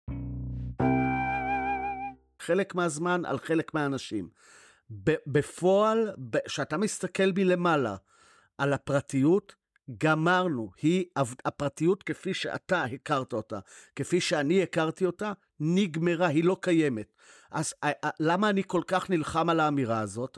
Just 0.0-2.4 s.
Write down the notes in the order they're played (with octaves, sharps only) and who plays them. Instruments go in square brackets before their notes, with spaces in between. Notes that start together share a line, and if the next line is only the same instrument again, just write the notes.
[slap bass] B1 C#4
[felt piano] C2 [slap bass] C3 [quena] G5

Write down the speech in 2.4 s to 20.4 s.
חלק מהזמן, על חלק מהאנשים. בפועל, כשאתה מסתכל מלמעלה על הפרטיות, גמרנו, היא הפרטיות כפי שאתה הכרת אותה, כפי שאני הכרתי אותה, נגמרה, היא לא קיימת. אז אה, אה, למה אני כל כך נלחם על האמירה הזאת?